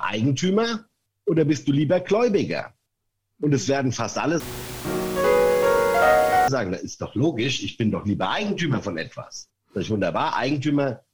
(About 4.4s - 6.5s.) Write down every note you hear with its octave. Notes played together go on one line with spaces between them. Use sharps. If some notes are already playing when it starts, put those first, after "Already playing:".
Already playing: B2
D#3 F#3 A#3
C#5
G#4 B4
A#4 C#5
F5
D#5 F#5
F#5